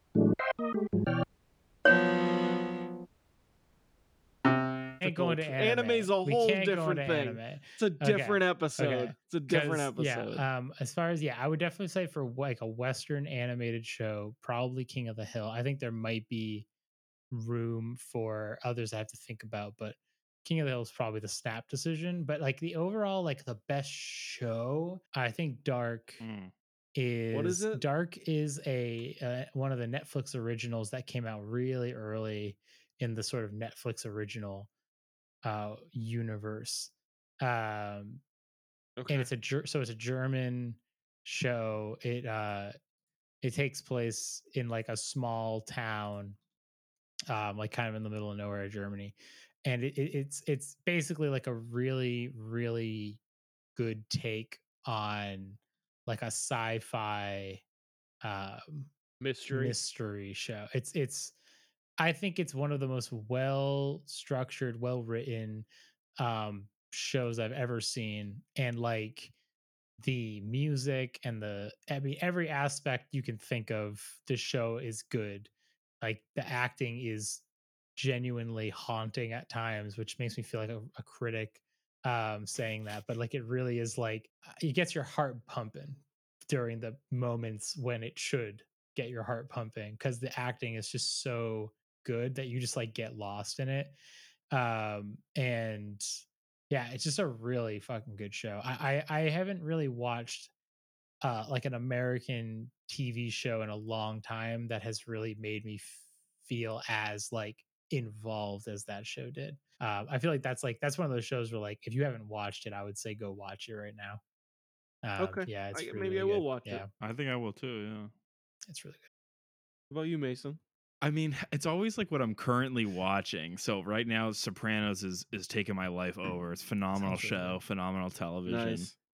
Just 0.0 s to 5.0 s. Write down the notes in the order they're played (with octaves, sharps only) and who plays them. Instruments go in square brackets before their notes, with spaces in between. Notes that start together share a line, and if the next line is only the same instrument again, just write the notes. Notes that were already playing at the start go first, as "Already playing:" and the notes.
[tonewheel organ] A2 E3 F#3 G#3 A3 D4
C5 D#5 E5 F#5 G5 C6
A#3 D#5
G#3 A3 G4
G#2 F3 F#3 G#3
B2 E3 C#5 D5 G5 F6
[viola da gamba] F3 F#3 B3 [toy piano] C#5
[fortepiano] C3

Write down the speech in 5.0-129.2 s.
can't go into anime. Anime's a We whole can't go different into thing. anime. It's a different episode. Okay. It's a different episode. Yeah, um, as far as yeah, I would definitely say for like a Western animated show, probably King of the Hill. I think there might be room for others I have to think about, but King of the Hill is probably the snap decision. But like the overall, like the best show, I think Dark Mm. is is it? Dark is a uh, one of the Netflix originals that came out really early in the sort of Netflix original uh universe. Um okay. and it's a Ger- so it's a German show. It uh it takes place in like a small town, um, like kind of in the middle of nowhere, Germany, and it, it, it's it's basically like a really really good take on like a sci-fi um mystery. mystery show. It's it's I think it's one of the most well structured, well written um shows I've ever seen and like the music and the I mean every aspect you can think of this show is good. Like the acting is genuinely haunting at times, which makes me feel like a, a critic um saying that, but like it really is like uh, it gets your heart pumping during the moments when it should get your heart pumping because the acting is just so good that you just like get lost in it. Um and yeah, it's just a really fucking good show. I I, I haven't really watched uh like an American TV show in a long time that has really made me feel as like involved as that show did. Uh, I feel like that's like that's one of those shows where like if you haven't watched it, I would say go watch it right now. Um, Okay. yeah, it's I- really, maybe I will good. watch it. I think I will too. Yeah. it's really good. What about you, Mason? I mean, it's always like what I'm currently watching. So right now, Sopranos is is taking my life over. It's a phenomenal show, phenomenal television. Nice.